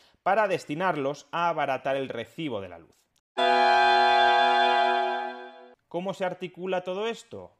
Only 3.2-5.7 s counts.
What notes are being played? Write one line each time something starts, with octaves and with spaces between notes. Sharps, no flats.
B3 F#4 E5 F5 G5 G#5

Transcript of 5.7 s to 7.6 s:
¿Cómo se articula todo esto?